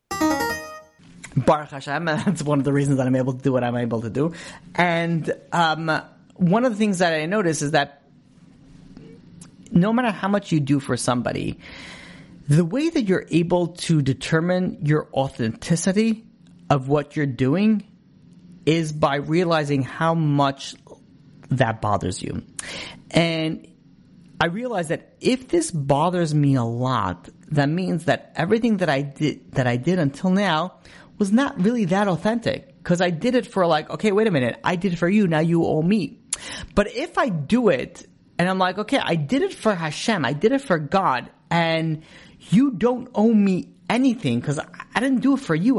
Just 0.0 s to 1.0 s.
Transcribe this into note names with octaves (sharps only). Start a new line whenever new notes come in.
G4
D#4
C#4
A#4
D#5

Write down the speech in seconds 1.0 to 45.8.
Baruch Hashem, that's one of the reasons that I'm able to do what I'm able to do. And, um, one of the things that I notice is that no matter how much you do for somebody, the way that you're able to determine your authenticity of what you're doing is by realizing how much that bothers you. And I realized that if this bothers me a lot, that means that everything that I did, that I did until now was not really that authentic. Cause I did it for like, okay, wait a minute. I did it for you. Now you owe me. But if I do it and I'm like, okay, I did it for Hashem. I did it for God and you don't owe me anything because I didn't do it for you.